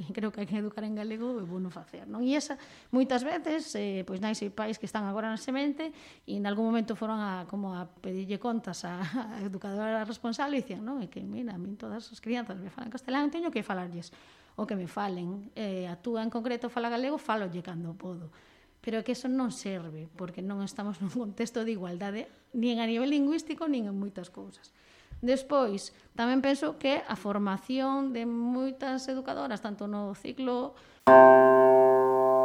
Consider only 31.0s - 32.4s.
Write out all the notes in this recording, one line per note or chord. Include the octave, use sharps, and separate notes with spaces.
C3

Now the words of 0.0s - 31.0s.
creo que hai que educar en galego e vou non facer, non? E esa moitas veces eh, pois nais e pais que están agora na semente e en algún momento foron a como a pedirlle contas a, a educadora responsable e dicían, non, é que mira, a min todas as crianzas me falan castelán, teño que falarlles o que me falen. Eh, a túa en concreto fala galego, falolle cando podo pero que eso non serve, porque non estamos nun contexto de igualdade, nin a nivel lingüístico, nin en moitas cousas. Despois, tamén penso que a formación de moitas educadoras, tanto no ciclo